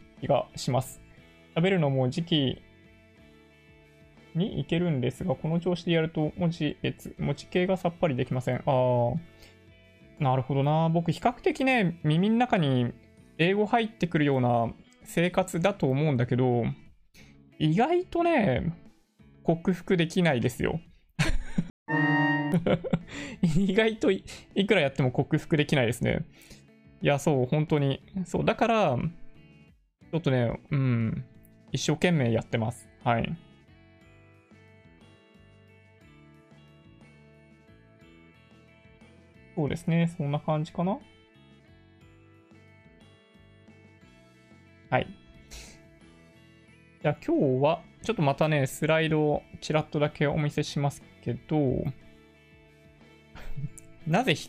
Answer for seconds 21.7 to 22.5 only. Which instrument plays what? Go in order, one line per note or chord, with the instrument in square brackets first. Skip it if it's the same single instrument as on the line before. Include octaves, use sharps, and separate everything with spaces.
[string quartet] D3 [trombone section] D#3 [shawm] A#5